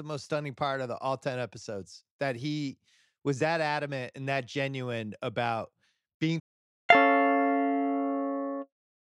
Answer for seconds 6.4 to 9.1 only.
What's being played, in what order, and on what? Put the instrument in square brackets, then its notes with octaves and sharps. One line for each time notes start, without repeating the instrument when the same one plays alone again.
[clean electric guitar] C#4 A4 F5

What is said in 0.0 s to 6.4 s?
most stunning part of the all ten episodes. That he was that adamant and that genuine about being